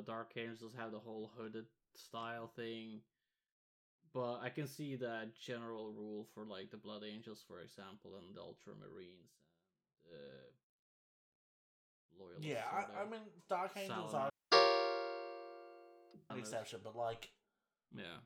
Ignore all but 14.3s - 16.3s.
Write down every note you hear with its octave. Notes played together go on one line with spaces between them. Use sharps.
F4 G4 A#4 C#5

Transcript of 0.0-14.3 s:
Dark Angels have the whole hooded style thing, but I can see that general rule for like the Blood Angels, for example, and the Ultramarines and uh, Loyalists. Yeah, I, I mean, Dark Angels are